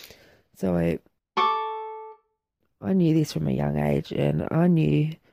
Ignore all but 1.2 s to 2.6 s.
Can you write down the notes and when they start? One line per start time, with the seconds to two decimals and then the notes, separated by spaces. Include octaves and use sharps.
1.37 A4 C#6 D6